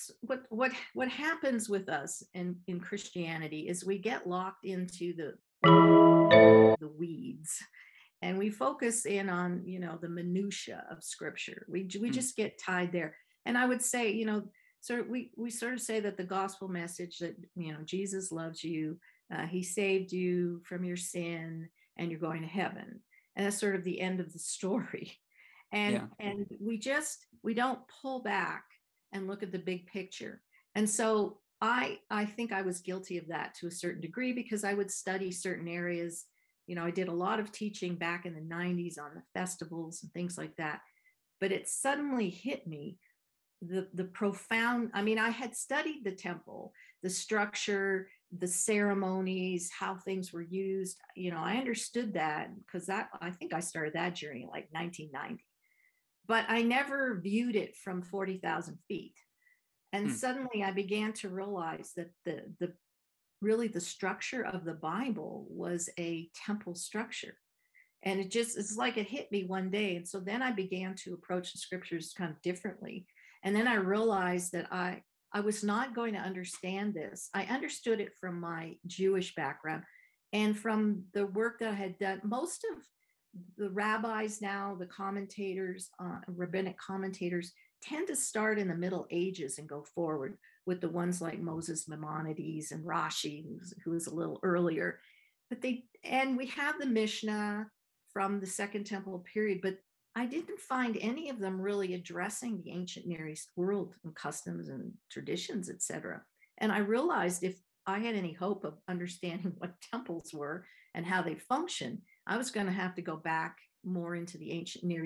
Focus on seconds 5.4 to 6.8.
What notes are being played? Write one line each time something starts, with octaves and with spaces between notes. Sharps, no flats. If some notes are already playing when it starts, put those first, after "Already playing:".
E3 G#3 E4 G#4 B5
A2 C5 C#5 E5